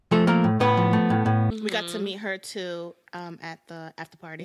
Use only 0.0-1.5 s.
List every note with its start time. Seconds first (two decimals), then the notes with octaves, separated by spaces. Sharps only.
0.11 F3 A3 A4
0.27 A3 A#3 A#4
0.44 A2
0.60 A2 B3 B4
0.77 F3
0.93 A3
1.10 A2
1.26 A2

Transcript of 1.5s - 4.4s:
We got to Mhm. meet her too um, at the after party.